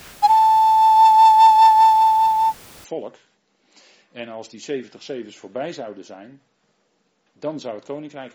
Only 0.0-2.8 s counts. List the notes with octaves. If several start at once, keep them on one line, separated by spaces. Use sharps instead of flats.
G#5
A5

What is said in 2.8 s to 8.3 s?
volk. En als die 70 zevens voorbij zouden zijn, dan zou het koninkrijk